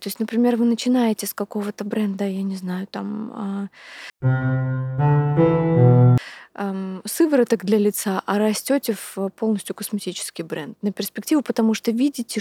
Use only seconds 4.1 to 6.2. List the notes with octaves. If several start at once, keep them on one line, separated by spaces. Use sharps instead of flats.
C3
D3
E3
B2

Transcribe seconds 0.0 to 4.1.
То есть, например, вы начинаете с какого-то бренда, я не знаю, там